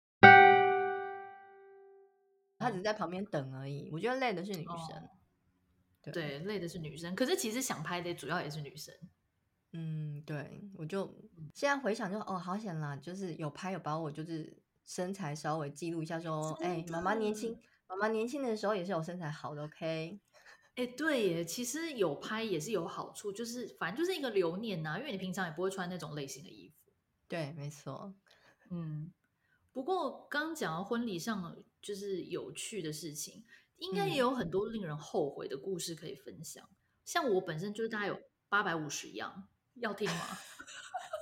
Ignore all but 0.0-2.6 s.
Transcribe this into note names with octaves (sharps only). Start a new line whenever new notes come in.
G4 F#5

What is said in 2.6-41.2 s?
他只是在旁边等而已。我觉得累的是女生，oh. 对，对，累的是女生。可是其实想拍的主要也是女生。嗯，对，我就现在回想就哦，好险啦，就是有拍有把我就是身材稍微记录一下，说，哎，妈妈、欸、年轻，妈妈年轻的时候也是有身材好的，OK。哎，对耶，其实有拍也是有好处，就是反正就是一个留念呐、啊，因为你平常也不会穿那种类型的衣服。对，没错。嗯，不过刚刚讲到婚礼上就是有趣的事情，应该也有很多令人后悔的故事可以分享。嗯、像我本身就是大概有八百五十样，要听吗？